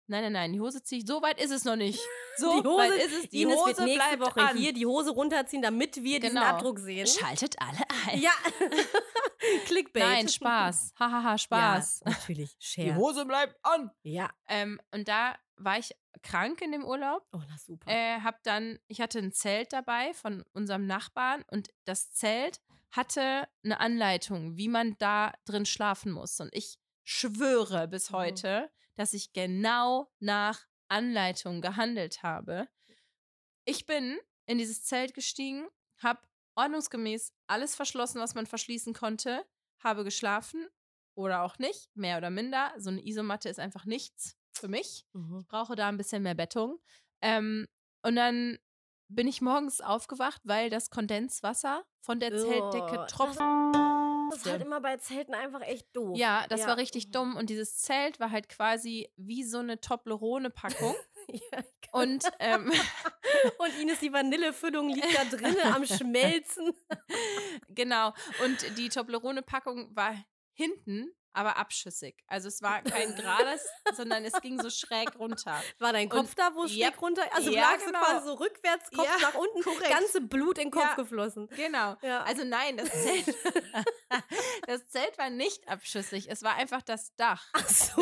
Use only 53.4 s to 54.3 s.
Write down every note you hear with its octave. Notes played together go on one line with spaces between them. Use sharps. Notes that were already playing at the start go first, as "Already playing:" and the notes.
Already playing: D4 D5
D4